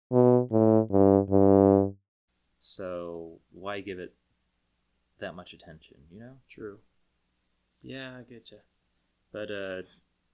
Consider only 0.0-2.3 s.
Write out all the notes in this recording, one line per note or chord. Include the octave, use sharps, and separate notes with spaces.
B2
A2
G2
G2